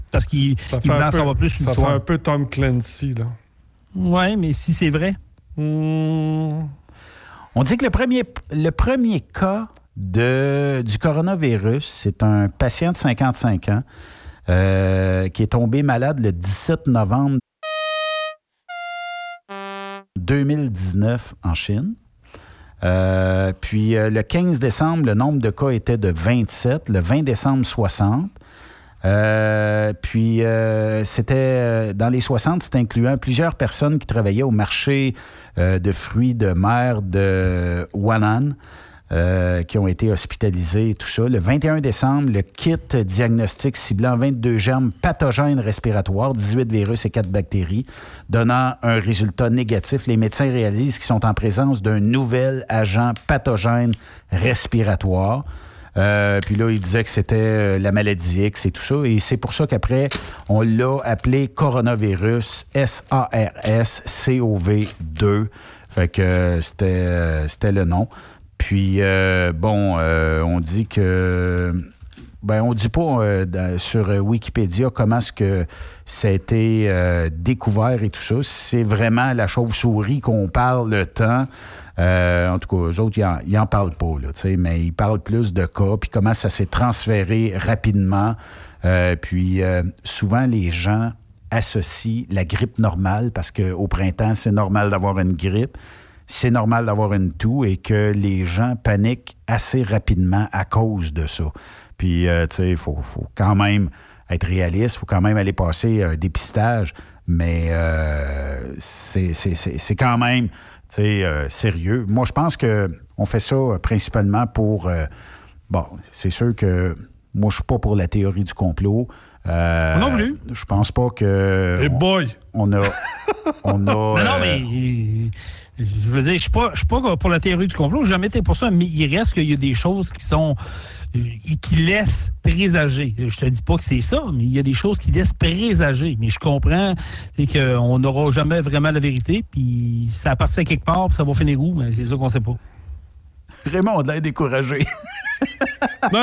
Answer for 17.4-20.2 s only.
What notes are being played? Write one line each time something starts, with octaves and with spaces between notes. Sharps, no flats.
D#5
F5
G3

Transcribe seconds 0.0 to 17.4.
parce qu'ils voulaient un en peu, savoir plus sur ça fait l'histoire. un peu Tom Clancy, là. Oui, mais si c'est vrai. Hmm. On dit que le premier, le premier cas de, du coronavirus, c'est un patient de 55 ans euh, qui est tombé malade le 17 novembre